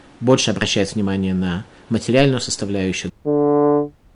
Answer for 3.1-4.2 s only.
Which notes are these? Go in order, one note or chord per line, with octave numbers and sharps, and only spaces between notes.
D3